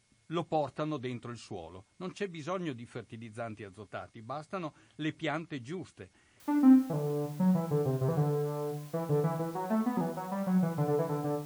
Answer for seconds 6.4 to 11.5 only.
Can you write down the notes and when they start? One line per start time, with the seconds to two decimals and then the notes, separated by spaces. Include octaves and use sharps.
6.48 D4
6.63 C4
6.90 E3
6.93 D3
7.40 F#3
7.55 E3
7.71 D3
7.85 C3
8.01 C3
8.08 E3
8.17 D3
8.93 E3
9.09 D3
9.24 E3
9.39 E3
9.55 F#3
9.70 A3
9.86 B3
9.97 F#3
10.01 E3
10.17 F#3
10.31 G3
10.47 F#3
10.63 E3
10.78 D3
10.88 D3
10.99 E3
11.09 D3
11.24 D3